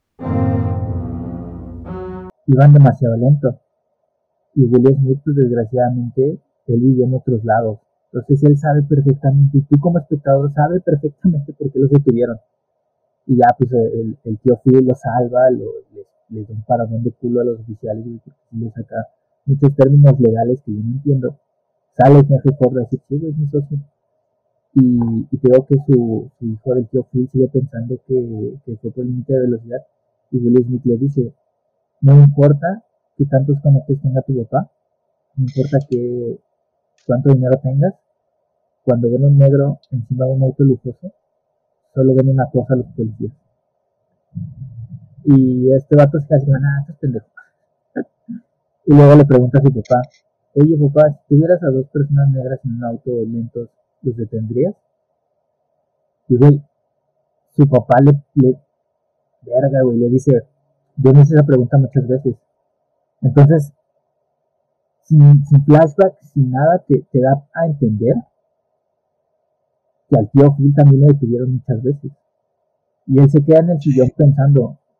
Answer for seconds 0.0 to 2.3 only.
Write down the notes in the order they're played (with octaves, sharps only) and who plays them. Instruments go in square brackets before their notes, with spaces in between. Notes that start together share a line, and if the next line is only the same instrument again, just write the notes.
[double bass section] F#1 F#2 A2 D#3 A#3 C4
B1 F2 G#2
F#3